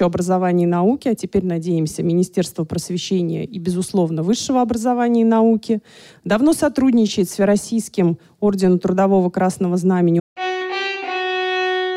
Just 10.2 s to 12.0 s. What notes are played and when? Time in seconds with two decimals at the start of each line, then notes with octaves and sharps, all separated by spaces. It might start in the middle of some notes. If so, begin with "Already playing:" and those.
10.38 F#4
10.71 G4
11.05 F#4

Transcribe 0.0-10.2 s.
образования и науки, а теперь, надеемся, Министерство просвещения и, безусловно, высшего образования и науки, давно сотрудничает с Всероссийским Орденом Трудового Красного Знамени